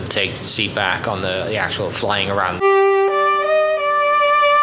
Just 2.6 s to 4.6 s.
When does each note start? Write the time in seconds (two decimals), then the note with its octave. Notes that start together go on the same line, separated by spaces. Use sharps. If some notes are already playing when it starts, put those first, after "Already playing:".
Already playing: G4
3.11 D5
3.45 D#5
3.80 D5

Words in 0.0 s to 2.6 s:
take the seat back on the, the actual flying around